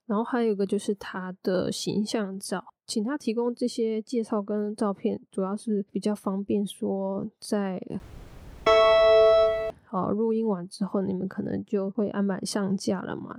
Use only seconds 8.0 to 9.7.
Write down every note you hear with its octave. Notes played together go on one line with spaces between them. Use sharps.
A4 E5 C#6